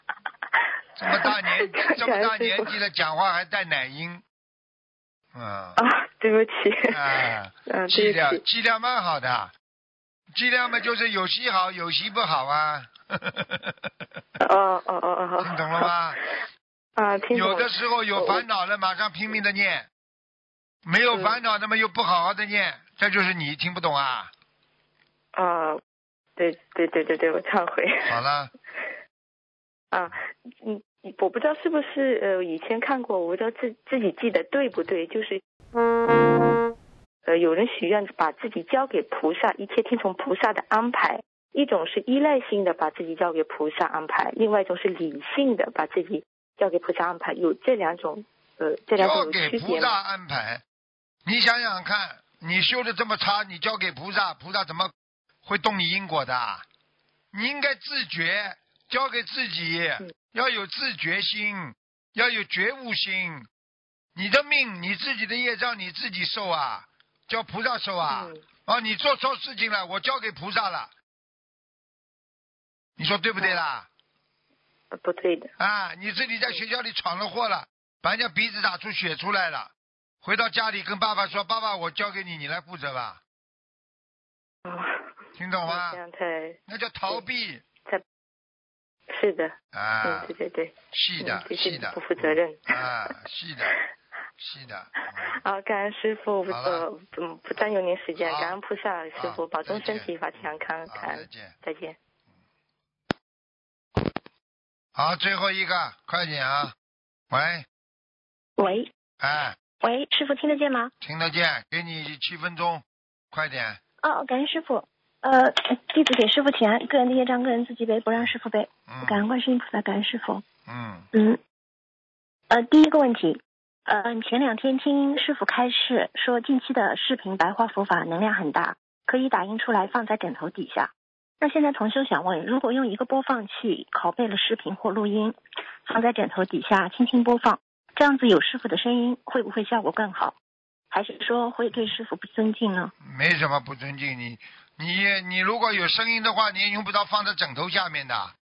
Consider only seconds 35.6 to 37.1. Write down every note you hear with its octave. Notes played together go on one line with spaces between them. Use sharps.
A#3
D3 A3 A#3 C4 F4
A#3